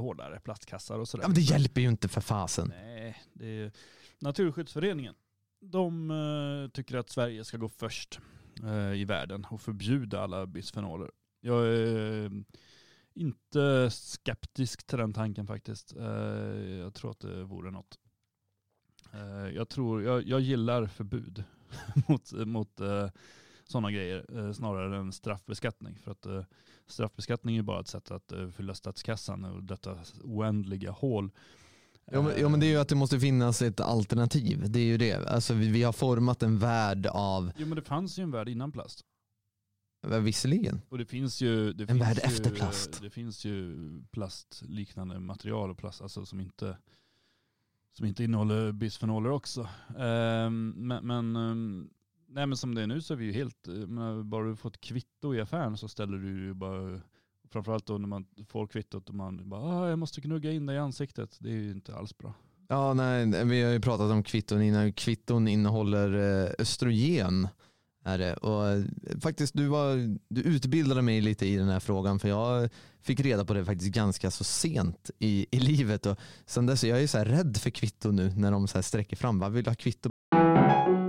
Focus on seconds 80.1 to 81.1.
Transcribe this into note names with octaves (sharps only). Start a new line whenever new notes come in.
E3
C#2
G#5
F#3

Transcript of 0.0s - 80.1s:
hårdare plastkassar och sådär. ja, men det hjälper ju inte för fasen. Nej, det är Naturskyddsföreningen. De eh, tycker att Sverige ska gå först eh, i världen och förbjuda alla bisfenoler. Jag är inte skeptisk till den tanken faktiskt. Jag tror att det vore något. Jag, tror, jag, jag gillar förbud mot, mot sådana grejer eh, snarare än straffbeskattning. För att eh, straffbeskattning är bara ett sätt att eh, fylla statskassan och detta oändliga hål. Ja men, ja men det är ju att det måste finnas ett alternativ. Det är ju det. Alltså vi, vi har format en värld av, Jo men det fanns ju en värld innan plast. visserligen, Och det finns ju, det En finns värld ju, efter plast. Det finns ju plastliknande material och plast alltså som inte som inte innehåller bisfenoler också. Ehm, men, men, ehm, nej, men som det är nu så är vi ju helt, eh, menar, bara du får ett kvitto i affären så ställer du ju bara, framförallt då när man får kvittot och man bara, ah, jag måste knugga in dig i ansiktet. Det är ju inte alls bra. Ja, nej, vi har ju pratat om kvitton innan. Kvitton innehåller eh, östrogen. Är det. Och eh, faktiskt, du, var, du utbildade mig lite i den här frågan för jag fick reda på det faktiskt ganska så sent i, i livet. Och sen dess, jag är så här rädd för kvitto nu när de så här sträcker fram. Vad vill du ha kvitto?